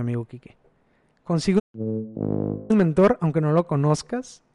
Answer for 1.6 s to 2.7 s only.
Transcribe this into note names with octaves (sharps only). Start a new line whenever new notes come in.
A2
G#1